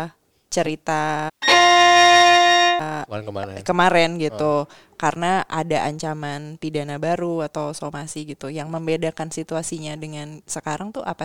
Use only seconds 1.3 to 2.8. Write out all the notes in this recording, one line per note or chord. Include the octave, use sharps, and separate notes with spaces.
F4 A#6